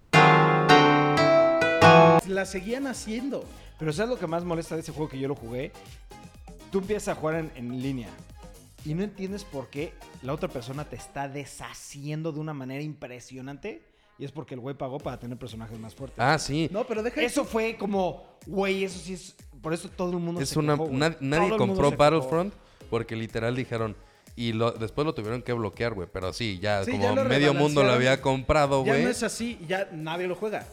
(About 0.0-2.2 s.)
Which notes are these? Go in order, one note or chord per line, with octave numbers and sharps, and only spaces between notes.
D#3 F3 F#3 G#3 C4 F4
D3 C4 F#4 G5 A#5
E4
B4
E3 F3 F#4 G#5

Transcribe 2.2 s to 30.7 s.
la seguían haciendo. Pero ¿sabes lo que más molesta de ese juego que yo lo jugué? Tú empiezas a jugar en, en línea y no entiendes por qué la otra persona te está deshaciendo de una manera impresionante. Y es porque el güey pagó para tener personajes más fuertes. Ah, sí. No, pero deja Eso fue como, güey, eso sí es. Por eso todo el mundo es se una quejó, na- nadie compró Battlefront porque literal dijeron y lo, después lo tuvieron que bloquear, güey. Pero sí, ya Sí, como ya medio mundo lo había comprado, Ya güey. no es así, ya nadie lo juega.